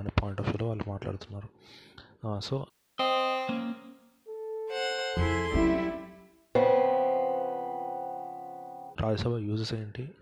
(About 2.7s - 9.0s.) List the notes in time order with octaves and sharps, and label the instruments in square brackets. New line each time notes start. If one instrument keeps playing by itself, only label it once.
[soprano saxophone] C4 [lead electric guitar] D#5
[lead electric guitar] A#3 C#4
[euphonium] A4
[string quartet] C5 F#5
[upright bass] F2 [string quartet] E4 G#4 C6
[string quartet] F#3 G3 [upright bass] C4 C#4 [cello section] E4
[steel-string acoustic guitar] C#3 F3 B3 C4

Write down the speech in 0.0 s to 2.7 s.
అనే పాయింట్ ఆఫ్ వ్యూలో వాళ్ళు మాట్లాడుతున్నారు. సో